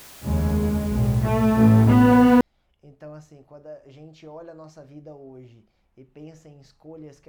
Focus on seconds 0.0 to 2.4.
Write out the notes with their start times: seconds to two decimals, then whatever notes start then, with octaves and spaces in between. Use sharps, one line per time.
0.22 F1 D#2 C#3 G#3
0.88 B1 A2
1.20 A3
1.53 A1 A2
1.86 B3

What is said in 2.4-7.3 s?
Então, assim, quando a gente olha a nossa vida hoje e pensa em escolhas que